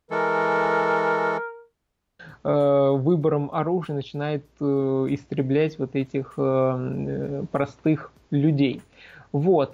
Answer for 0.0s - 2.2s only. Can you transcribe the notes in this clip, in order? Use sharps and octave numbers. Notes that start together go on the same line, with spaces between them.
E3 G#3 A4 A#4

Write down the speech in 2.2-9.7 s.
э, выбором оружия начинает э, истреблять вот этих простых людей. Вот.